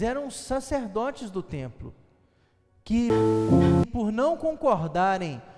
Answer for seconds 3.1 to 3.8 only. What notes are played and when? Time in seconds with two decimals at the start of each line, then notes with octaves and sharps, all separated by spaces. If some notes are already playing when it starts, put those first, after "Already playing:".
Already playing: A2 A3 A4
3.48 F2 C#3 F3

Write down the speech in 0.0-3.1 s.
eram sacerdotes do templo, que